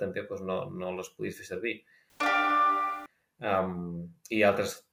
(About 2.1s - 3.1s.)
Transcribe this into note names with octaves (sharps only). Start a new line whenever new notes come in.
D4 G4 F5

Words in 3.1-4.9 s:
Um, I altres